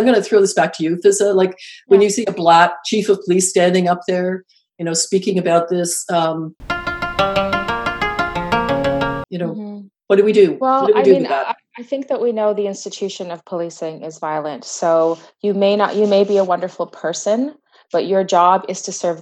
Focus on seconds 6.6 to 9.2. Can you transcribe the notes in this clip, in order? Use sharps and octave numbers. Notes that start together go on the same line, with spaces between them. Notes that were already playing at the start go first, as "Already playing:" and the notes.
F4
F4
F4
G3
G3
F4
A#3
F4
G#4
F4
F3
A#3
C#3
C#3
A#3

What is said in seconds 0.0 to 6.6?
going to throw this back to you, Fizza. Like when you see a black chief of police standing up there, you know, speaking about this, um,